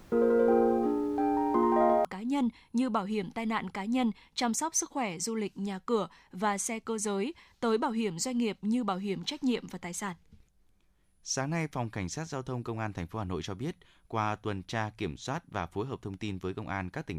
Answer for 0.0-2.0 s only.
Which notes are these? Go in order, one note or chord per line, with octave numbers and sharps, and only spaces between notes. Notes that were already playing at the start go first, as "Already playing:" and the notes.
A#3 F4 G#4 A#4
C5
A#4
C5
A#3 F4 G#4 G5
D4 G#4
D4 G#4 G5
A#5
A#3 F4 G#4 C6
A#5
G5
D#5
F5
G#4 D#5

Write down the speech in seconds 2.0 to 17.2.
cá nhân như bảo hiểm tai nạn cá nhân, chăm sóc sức khỏe, du lịch, nhà cửa và xe cơ giới, tới bảo hiểm doanh nghiệp như bảo hiểm trách nhiệm và tài sản. Sáng nay, Phòng Cảnh sát Giao thông Công an thành phố Hà Nội cho biết, qua tuần tra kiểm soát và phối hợp thông tin với công an các tỉnh